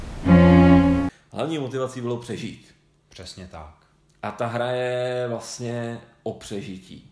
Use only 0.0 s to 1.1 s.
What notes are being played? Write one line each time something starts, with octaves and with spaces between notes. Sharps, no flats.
F2 F3 C#4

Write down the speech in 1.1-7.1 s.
Hlavní motivací bylo přežít. Přesně tak. A ta hra je vlastně o přežití.